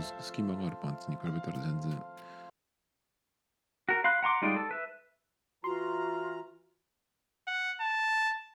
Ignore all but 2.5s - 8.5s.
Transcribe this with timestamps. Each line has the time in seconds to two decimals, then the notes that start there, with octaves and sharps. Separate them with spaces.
3.89 F#4 A#4
4.04 F5 B5 C6 F#6
4.23 F#5 A#5 C6 D6
4.42 G3 G#3 D#4 F4 D5
4.56 A4
4.71 B4 E5
5.64 E3 F4 F#4 A#5 C6
7.47 F#5
7.81 A5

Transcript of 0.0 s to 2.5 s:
隙間があるパンツに比べたら全然